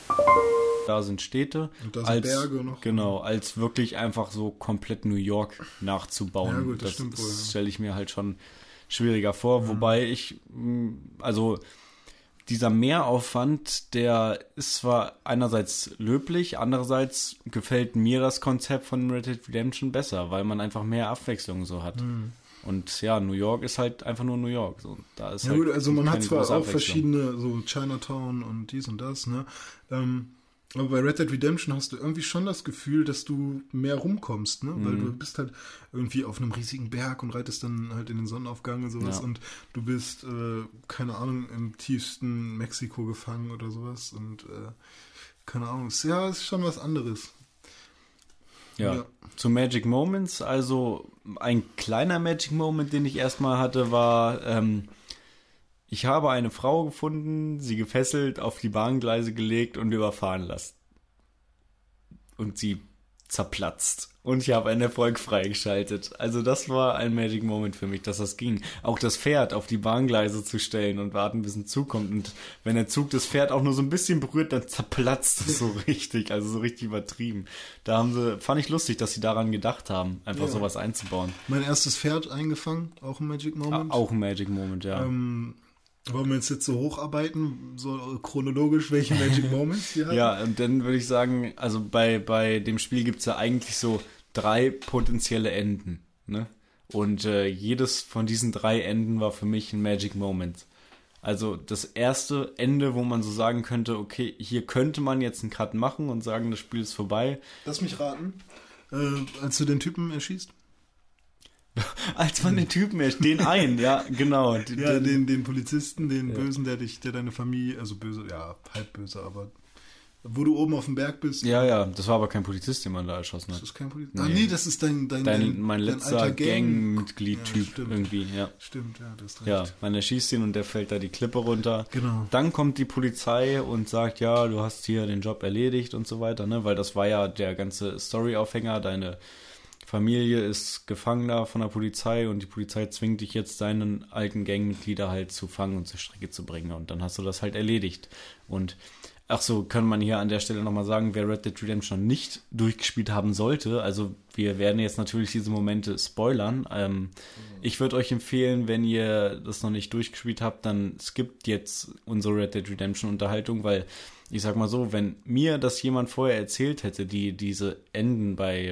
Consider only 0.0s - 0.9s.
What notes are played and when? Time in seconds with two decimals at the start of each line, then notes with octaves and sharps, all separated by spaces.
0.10 D6
0.19 D5
0.27 C6
0.36 A#4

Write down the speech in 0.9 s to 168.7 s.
da sind Städte. Und da sind Berge noch. Genau, als wirklich einfach so komplett New York nachzubauen. Ja, gut, das stimmt wohl. Mhm. stelle ich mir halt schon schwieriger vor. Wobei ich, mh, also dieser Mehraufwand, der ist zwar einerseits löblich, andererseits gefällt mir das Konzept von Red Dead Redemption besser, weil man einfach mehr Abwechslung so hat. Mhm. Und ja, New York ist halt einfach nur New York. So, da ist Ja halt gut, also man hat zwar auch verschiedene, so Chinatown und dies und das, ne? Ähm, aber bei Red Dead Redemption hast du irgendwie schon das Gefühl, dass du mehr rumkommst, ne? Weil Mhm. du bist halt irgendwie auf einem riesigen Berg und reitest dann halt in den Sonnenaufgang und sowas Ja. und du bist, äh, keine Ahnung, im tiefsten Mexiko gefangen oder sowas und äh, keine Ahnung, ist, ja, ist schon was anderes. Ja. Ja. Zu Magic Moments, also ein kleiner Magic Moment, den ich erstmal hatte, war, ähm, ich habe eine Frau gefunden, sie gefesselt, auf die Bahngleise gelegt und überfahren lassen. Und sie zerplatzt. Und ich habe einen Erfolg freigeschaltet. Also das war ein Magic Moment für mich, dass das ging. Auch das Pferd auf die Bahngleise zu stellen und warten, bis ein Zug kommt. Und wenn der Zug das Pferd auch nur so ein bisschen berührt, dann zerplatzt es so richtig. Also so richtig übertrieben. Da haben sie, fand ich lustig, dass sie daran gedacht haben, einfach Ja. sowas einzubauen. Mein erstes Pferd eingefangen, auch ein Magic Moment. Auch ein Magic Moment, ja. Ähm, wollen wir jetzt, jetzt so hocharbeiten, so chronologisch, welche Magic Moments wir hatten? Ja, und dann würde ich sagen, also bei, bei dem Spiel gibt's ja eigentlich so drei potenzielle Enden. Ne? Und äh, jedes von diesen drei Enden war für mich ein Magic Moment. Also das erste Ende, wo man so sagen könnte, okay, hier könnte man jetzt einen Cut machen und sagen, das Spiel ist vorbei. Lass mich raten. Äh, als du den Typen erschießt? Als man den Typen erst, den einen, ja, genau. Den, Ja, den, den Polizisten, den Bösen, der dich, der deine Familie, also böse, ja, halb böse, aber wo du oben auf dem Berg bist. ja, ja, das war aber kein Polizist, den man da erschossen Das hat. ist kein Polizist. Nee. Ah, nee, das ist dein, dein, Dein, mein letzter alter Gang- Gangmitglied-Typ Ja, irgendwie, ja. Stimmt, ja, das ist recht. Ja, man erschießt ihn und der fällt da die Klippe runter. Genau. Dann kommt die Polizei und sagt, ja, du hast hier den Job erledigt und so weiter, ne? Weil das war ja der ganze Storyaufhänger. Deine Familie ist gefangen da von der Polizei und die Polizei zwingt dich jetzt, deinen alten Gangmitglieder halt zu fangen und zur Strecke zu bringen. Und dann hast du das halt erledigt. Und ach so, kann man hier an der Stelle nochmal sagen, wer Red Dead Redemption nicht durchgespielt haben sollte, also wir werden jetzt natürlich diese Momente spoilern. Ähm, ich würde euch empfehlen, wenn ihr das noch nicht durchgespielt habt, dann skippt jetzt unsere Red Dead Redemption Unterhaltung, weil ich sag mal so, wenn mir das jemand vorher erzählt hätte, die diese Enden bei